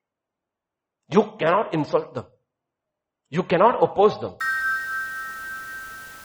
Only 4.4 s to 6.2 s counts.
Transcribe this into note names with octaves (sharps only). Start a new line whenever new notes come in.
E6 G6 A#6